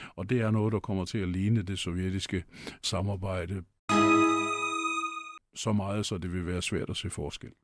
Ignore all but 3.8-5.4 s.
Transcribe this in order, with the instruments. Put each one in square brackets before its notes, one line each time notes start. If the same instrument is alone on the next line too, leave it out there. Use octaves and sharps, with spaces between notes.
[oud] E4 G#4 D#5 [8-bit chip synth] D#6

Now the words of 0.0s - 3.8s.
Og det er noget, der kommer til at ligne det sovjetiske samarbejde